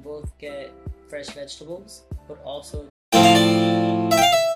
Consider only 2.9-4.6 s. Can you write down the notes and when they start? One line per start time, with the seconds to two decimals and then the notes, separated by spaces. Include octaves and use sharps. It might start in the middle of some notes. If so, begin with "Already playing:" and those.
3.13 A2 F3 C4 G5
3.23 F5
3.35 D5
4.11 E5
4.18 G5
4.22 F5
4.32 E5